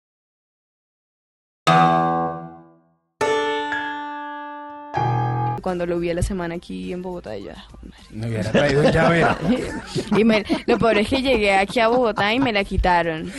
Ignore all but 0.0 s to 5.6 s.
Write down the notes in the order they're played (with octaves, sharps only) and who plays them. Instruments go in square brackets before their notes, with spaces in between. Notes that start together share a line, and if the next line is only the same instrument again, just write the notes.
[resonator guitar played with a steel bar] E2
[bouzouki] D4 [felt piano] A4
[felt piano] G#6
E1 G5 G#5